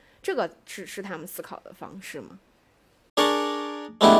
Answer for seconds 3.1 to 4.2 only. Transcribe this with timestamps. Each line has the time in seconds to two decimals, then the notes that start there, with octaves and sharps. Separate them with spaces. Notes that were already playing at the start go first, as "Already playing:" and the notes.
3.17 D4 G#4 A#4 D5 C#6
4.01 G#3 A3 B3 D4 E4 G4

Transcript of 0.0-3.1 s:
这个是是他们思考的方式吗？